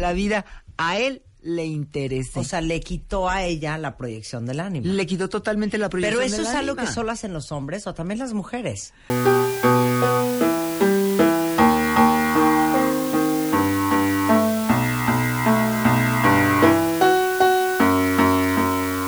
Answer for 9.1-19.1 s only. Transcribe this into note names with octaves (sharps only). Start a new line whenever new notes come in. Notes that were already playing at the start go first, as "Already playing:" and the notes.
Already playing: B2
G4
B2
B3
E3
G3
E3
D#2
D#2
D#3
C4
D#3
G2
G2
A3
B1
B1
A3
B1
G2
E3
F#4
F#4
F#2
F#2
F#2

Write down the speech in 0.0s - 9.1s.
la vida a él le interese. O sea, le quitó a ella la proyección del ánimo. le quitó totalmente la proyección Pero eso del es algo ánima. que solo hacen los hombres o también las mujeres.